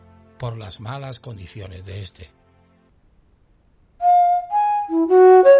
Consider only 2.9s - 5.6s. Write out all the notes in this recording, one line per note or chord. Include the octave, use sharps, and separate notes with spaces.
F5
G#5
E4
F#4
C#5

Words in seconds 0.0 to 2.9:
por las malas condiciones de este.